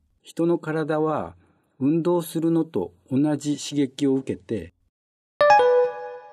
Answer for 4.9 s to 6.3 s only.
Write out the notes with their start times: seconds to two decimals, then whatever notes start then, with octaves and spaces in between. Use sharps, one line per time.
5.41 D5
5.50 G#5
5.59 B4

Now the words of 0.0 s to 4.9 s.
人の体は運動するのと同じ刺激を受けて、